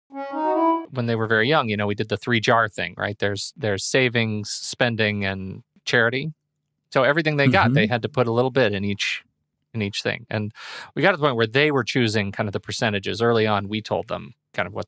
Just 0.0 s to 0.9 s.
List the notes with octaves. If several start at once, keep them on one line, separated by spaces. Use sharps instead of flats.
C#4
D#4
F#4
E4